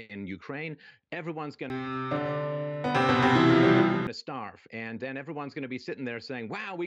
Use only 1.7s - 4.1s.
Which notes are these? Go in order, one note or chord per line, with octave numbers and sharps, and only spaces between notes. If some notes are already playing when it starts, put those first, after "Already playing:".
Already playing: C3 C4
D3 D4
B3
C3 C4
B2 B3
C3 C4
E3 E4
F3 F4
G3 G4
F3 F4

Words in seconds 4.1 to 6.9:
to starve. And then everyone's going to be sitting there saying, wow, we